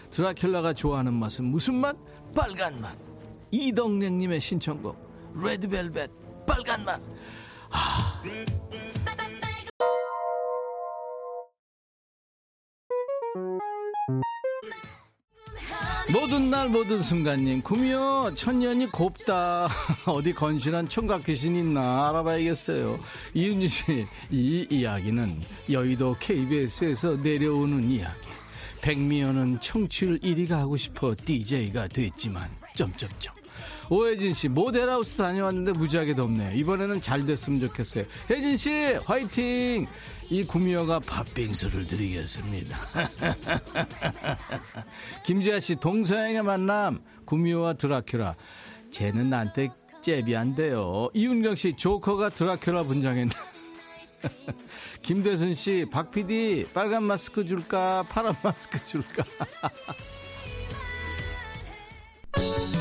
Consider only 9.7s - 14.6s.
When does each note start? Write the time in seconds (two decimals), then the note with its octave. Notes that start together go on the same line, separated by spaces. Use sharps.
9.80 B4 D#5 F5 A#5 C6
12.90 B4
13.08 C#5
13.22 A#4
13.35 F#3
13.59 G#4
13.94 G#5
14.08 C3
14.22 A#5
14.44 C5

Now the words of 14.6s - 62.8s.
모든 날 모든 순간님. 구미호 천년이 곱다. 어디 건실한 총각 귀신 있나 알아봐야겠어요. 이은주 씨이 이야기는 여의도 KBS에서 내려오는 이야기. 백미연은 청취율 1위가 하고 싶어 DJ가 됐지만 점점점 오혜진 씨, 모델하우스 다녀왔는데 무지하게 덥네요. 이번에는 잘 됐으면 좋겠어요. 혜진 씨, 화이팅! 이 구미호가 팥빙수를 드리겠습니다. 김지아 씨, 동서양의 만남, 구미호와 드라큘라. 쟤는 나한테 잽이 안 돼요. 이윤경 씨, 조커가 드라큘라 분장했네. 김대순 씨, 박 PD, 빨간 마스크 줄까? 파란 마스크 줄까?